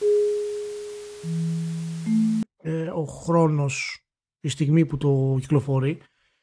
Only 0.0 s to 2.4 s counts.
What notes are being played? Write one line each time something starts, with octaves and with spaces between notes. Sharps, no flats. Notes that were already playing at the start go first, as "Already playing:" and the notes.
G#4
E3
A3